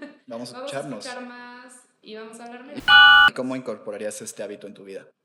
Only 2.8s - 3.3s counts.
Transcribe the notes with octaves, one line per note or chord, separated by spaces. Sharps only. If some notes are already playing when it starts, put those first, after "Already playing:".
G#5 D6 F6 F#6 F#7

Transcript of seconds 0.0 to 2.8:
Vamos a escucharnos. Vamos a escuchar más y vamos a hablar menos.